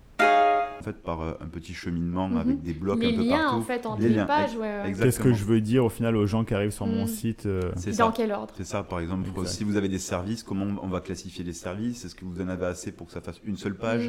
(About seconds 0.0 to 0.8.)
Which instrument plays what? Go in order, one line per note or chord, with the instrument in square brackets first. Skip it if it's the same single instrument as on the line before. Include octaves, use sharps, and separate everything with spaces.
[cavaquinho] D#4 G#4 C#5 F5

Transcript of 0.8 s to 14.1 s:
fait par euh, un petit cheminement Mhm. avec des blocs Les un peu liens partout. en fait entre Les les, liens, pages, ouais, ouais. Qu'est-ce que je veux dire au final aux gens qui arrivent sur mon Mm. site euh, C'est Dans ça. quel ordre C'est ça, par exemple, Exact. si vous avez des services, comment on va classifier les services? Est-ce que vous en avez assez pour que ça fasse une seule page?